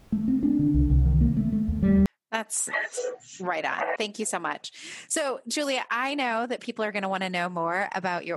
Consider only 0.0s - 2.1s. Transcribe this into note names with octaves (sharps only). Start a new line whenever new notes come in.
A3
C4
D4
D3
C2
C2
D#3
A#3
A3
A3
D#2
G3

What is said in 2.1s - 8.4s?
That's right on. Thank you so much. So, Julia, I know that people are going to want to know more about your